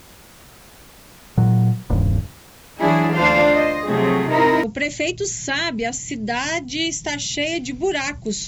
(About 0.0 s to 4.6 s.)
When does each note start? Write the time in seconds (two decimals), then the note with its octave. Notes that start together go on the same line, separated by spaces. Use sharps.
1.37 A#2 F#3
1.90 D#1 C2 G2
2.79 E3 F#3 D4 E4 G#4
3.15 D2 D4 F4 C5 F5
3.55 C5 D#5
3.83 C3 F3 F#3 A3 C4 G#4
4.31 C4 D#4 E4 A#4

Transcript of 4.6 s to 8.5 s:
O prefeito sabe, a cidade está cheia de buracos.